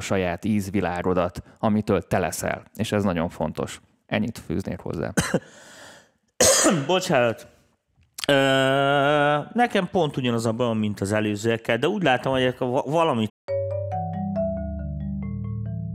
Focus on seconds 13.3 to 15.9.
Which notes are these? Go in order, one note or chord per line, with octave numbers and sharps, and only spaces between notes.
G2 C#5
G2 D5
E3 F#5
G3 F#5
D2 E5
D2
D3
G3
A2
A2
E3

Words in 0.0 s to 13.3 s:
a saját ízvilágodat, amitől te leszel, és ez nagyon fontos. Ennyit fűznék hozzá. Bocsánat. Nekem pont ugyanaz a bajom, mint az előzőekkel, de úgy látom, hogy valami